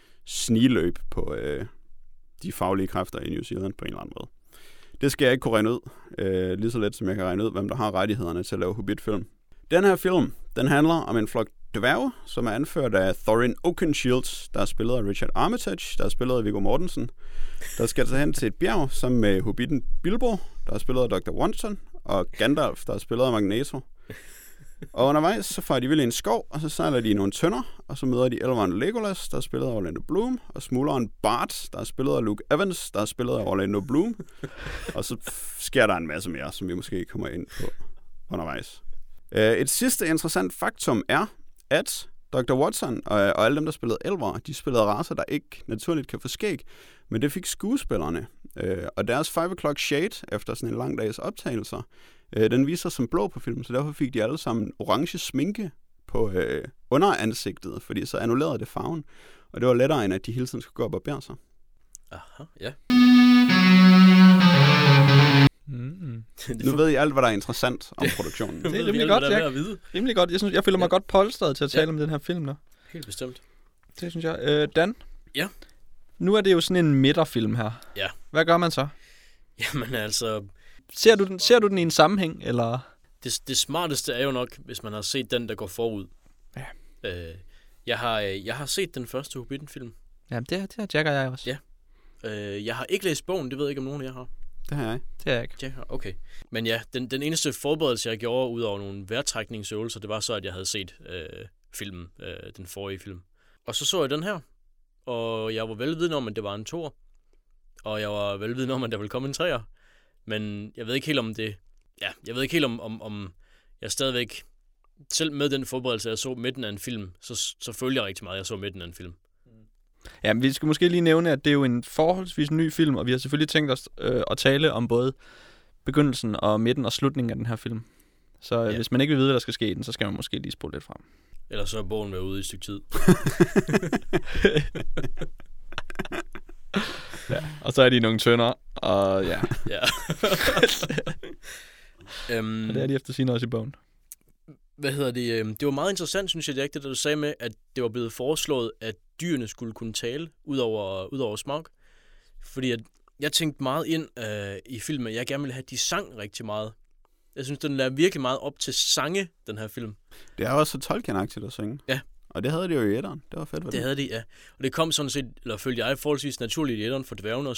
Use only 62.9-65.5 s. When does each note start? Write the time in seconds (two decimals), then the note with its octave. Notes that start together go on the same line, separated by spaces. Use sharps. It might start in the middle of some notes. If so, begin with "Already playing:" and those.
Already playing: B3
63.50 F#3
64.40 F3
64.53 C#3
64.62 D3
64.86 C#3
65.08 C#3
65.19 D3
65.30 C#3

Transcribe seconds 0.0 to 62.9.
sniløb på øh, de faglige kræfter i New Zealand på en eller anden måde. Det skal jeg ikke kunne regne ud, øh, lige så let som jeg kan regne ud, hvem der har rettighederne til at lave Hobbit-film. Den her film, den handler om en flok dværge, som er anført af Thorin Oakenshield, der er spillet af Richard Armitage, der er spillet af Viggo Mortensen, der skal tage hen til et bjerg sammen med Hobbiten Bilbo, der er spillet af Dr. Watson, og Gandalf, der er spillet af Magneto. Og undervejs, så får de vildt i en skov, og så sejler de i nogle tønder, og så møder de elveren Legolas, der er spillet af Orlando Bloom, og smugleren Bart, der er spillet af Luke Evans, der er spillet af Orlando Bloom. og så sker der en masse mere, som vi måske kommer ind på undervejs. Øh, et sidste interessant faktum er, at Dr. Watson og, og alle dem, der spillede elver, de spillede raser, der ikke naturligt kan få skæg, men det fik skuespillerne. Øh, og deres 5 o'clock shade, efter sådan en lang dags optagelser, øh, den viser sig som blå på filmen, så derfor fik de alle sammen orange sminke på øh, underansigtet, fordi så annullerede det farven. Og det var lettere, end at de hele tiden skulle gå op og bære sig. Aha, ja.